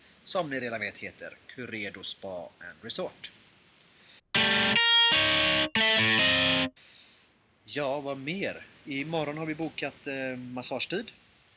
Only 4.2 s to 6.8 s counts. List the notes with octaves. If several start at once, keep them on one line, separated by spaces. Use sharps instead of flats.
G3 A3
A#4
D#4 C#5
A3 E5
A2
C4 D#5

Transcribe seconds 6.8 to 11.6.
Ja, vad mer? Imorgon har vi bokat eh, massagetid.